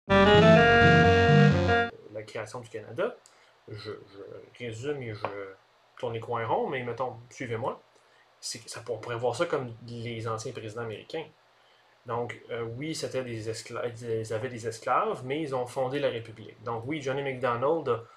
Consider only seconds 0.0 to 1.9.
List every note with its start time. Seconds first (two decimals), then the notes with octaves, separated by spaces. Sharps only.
0.10 F#1 G3
0.25 G#3
0.33 F#2 C#3
0.37 E3 A3
0.57 F#1 A#3
0.81 F#2 C#3 E3
1.04 F#2 A#3
1.28 D3 G3
1.51 F#2 F3
1.68 A#3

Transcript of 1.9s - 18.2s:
la création du Canada. Je, je résume et je tourne les coins ronds, mais mettons, suivez-moi. Ça, on pourrait voir ça comme les anciens présidents américains. Donc, euh, oui, c'était des esclaves, ils avaient des esclaves, mais ils ont fondé la République. Donc, oui, Johnny McDonald